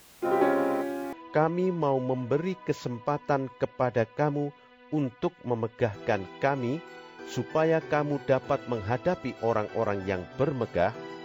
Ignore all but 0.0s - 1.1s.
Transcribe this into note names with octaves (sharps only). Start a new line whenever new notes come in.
C#3 G#3 C4 F4
G4
C#4 F4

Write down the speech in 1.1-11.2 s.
kami mau memberi kesempatan kepada kamu untuk memegahkan kami, supaya kamu dapat menghadapi orang-orang yang bermegah